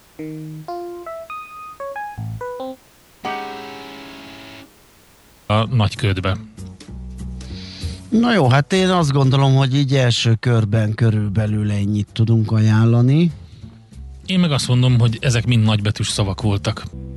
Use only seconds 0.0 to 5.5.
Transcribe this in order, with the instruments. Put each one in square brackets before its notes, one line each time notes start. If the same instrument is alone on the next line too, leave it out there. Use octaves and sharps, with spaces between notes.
[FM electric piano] D#3
F4
E5
D#6
C#5
G#5
A1
B4
C4
[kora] G#3 D#4 G4 [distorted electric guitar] C#4 E4 [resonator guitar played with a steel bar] F#5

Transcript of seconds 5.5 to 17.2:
a nagy ködbe. Na jó, hát én azt gondolom, hogy így első körben körülbelül ennyit tudunk ajánlani. Én meg azt mondom, hogy ezek mind nagybetűs szavak voltak.